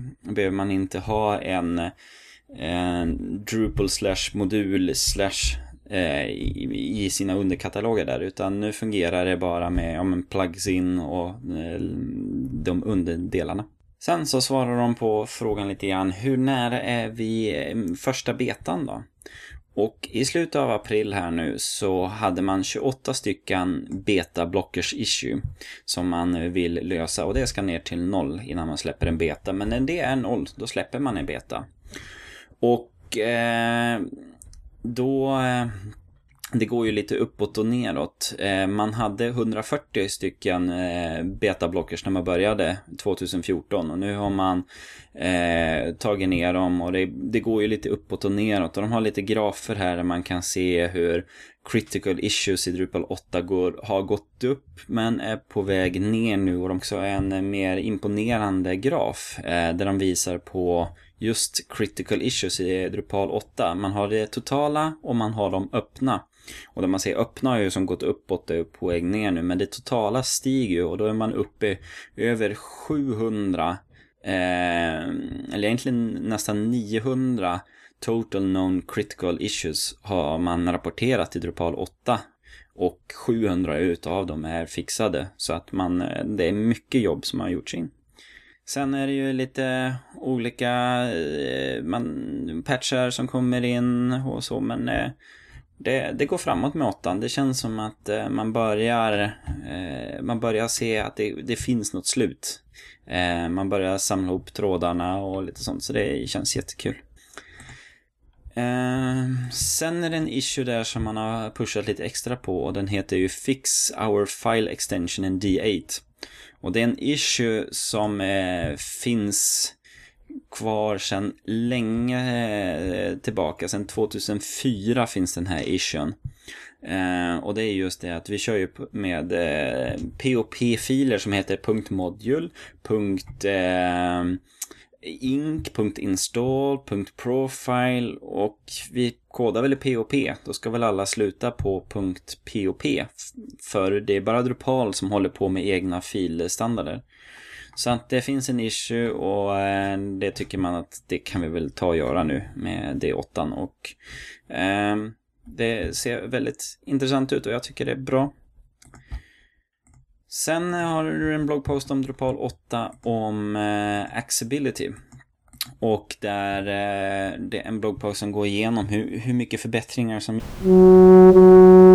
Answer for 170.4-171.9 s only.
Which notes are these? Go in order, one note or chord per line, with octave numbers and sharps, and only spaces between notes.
F#3
F#3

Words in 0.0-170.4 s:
behöver man inte ha en, en Drupal slash modul slash eh, i, i sina underkataloger där utan nu fungerar det bara med ja, men plugs in och eh, de underdelarna. Sen så svarar de på frågan lite grann, hur nära är vi eh, första betan då? Och i slutet av april här nu så hade man 28 stycken beta blockers issue som man vill lösa och det ska ner till noll innan man släpper en beta. Men när det är noll, då släpper man en beta. Och eh, då eh, det går ju lite uppåt och neråt. Eh, man hade 140 stycken eh, betablockers när man började 2014 och nu har man eh, tagit ner dem och det, det, går ju lite uppåt och neråt och de har lite grafer här där man kan se hur critical issues i Drupal 8 går, har gått upp men är på väg ner nu och de också en mer imponerande graf eh, där de visar på just critical issues i Drupal 8. Man har det totala och man har de öppna. Och där man ser öppna har ju som gått uppåt och är på väg ner nu. Men det totala stiger ju och då är man uppe över 700 eh, eller egentligen nästan 900 total known critical issues har man rapporterat i Drupal 8. Och 700 utav dem är fixade. Så att man, eh, det är mycket jobb som har gjorts in. Sen är det ju lite olika eh, man, patchar som kommer in och så, men eh, det, det går framåt med åttan. Det känns som att eh, man börjar, eh, man börjar se att det, det finns något slut. Eh, man börjar samla ihop trådarna och lite sånt, så det känns jättekul. Eh, sen är det en issue där som man har pushat lite extra på och den heter ju Fix Our File Extension in D8. Och det är en issue som eh, finns kvar sedan länge eh, tillbaka. Sedan 2004 finns den här issuen. Eh, och det är just det att vi kör ju med eh, POP-filer som heter .module, eh, ink, .install, .profile och vi kodar väl i POP. Då ska väl alla sluta på .pop. För det är bara Drupal som håller på med egna filstandarder. Så att det finns en issue och eh, det tycker man att det kan vi väl ta och göra nu med D8. Och eh, det ser väldigt intressant ut och jag tycker det är bra. Sen har du en bloggpost om Drupal 8 om eh, accessibility. Och där eh, det är en bloggpost som går igenom hur, hur mycket förbättringar som